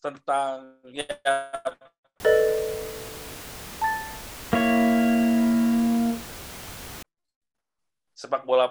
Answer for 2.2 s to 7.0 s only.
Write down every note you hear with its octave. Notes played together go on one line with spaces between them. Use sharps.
A4 B4 D5 D#5 A6
A5 A6
A#3 E4 C#5